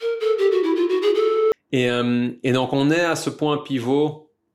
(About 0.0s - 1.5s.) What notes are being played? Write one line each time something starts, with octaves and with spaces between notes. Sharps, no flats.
A#4
A4
G4
F#4
E4
F4
F#4
G#4
A4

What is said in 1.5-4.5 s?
Et, euh, et donc on est à ce point pivot,